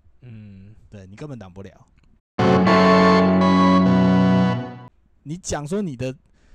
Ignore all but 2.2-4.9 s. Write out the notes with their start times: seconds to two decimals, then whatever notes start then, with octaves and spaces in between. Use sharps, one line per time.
2.39 F#2 A2 C3 F#3
2.67 F#2 E4 A4 C6 C#6
3.41 C#4 B5
3.86 B2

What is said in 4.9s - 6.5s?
你讲说你的，